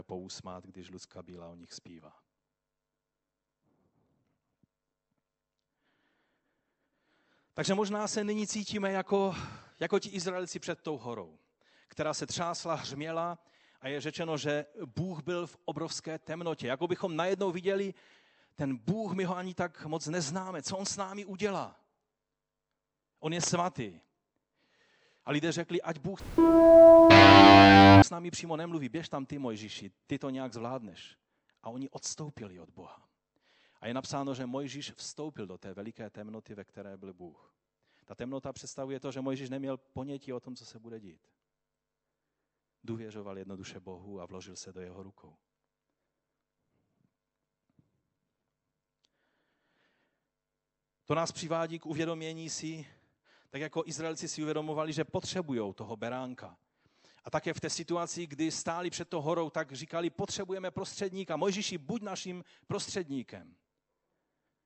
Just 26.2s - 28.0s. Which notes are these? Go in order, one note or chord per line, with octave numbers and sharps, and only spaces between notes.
E4
G2
G5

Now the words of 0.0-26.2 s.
pousmát, když Lucka Bílá o nich zpívá. Takže možná se nyní cítíme jako, jako ti Izraelci před tou horou která se třásla, hřměla a je řečeno, že Bůh byl v obrovské temnotě. Jako bychom najednou viděli, ten Bůh, my ho ani tak moc neznáme. Co on s námi udělá? On je svatý. A lidé řekli, ať Bůh